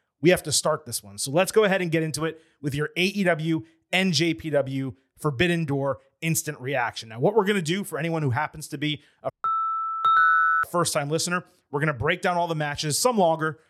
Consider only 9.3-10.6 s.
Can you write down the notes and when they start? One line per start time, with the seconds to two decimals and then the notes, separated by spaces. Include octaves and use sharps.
9.44 E6
10.05 E6
10.17 F#6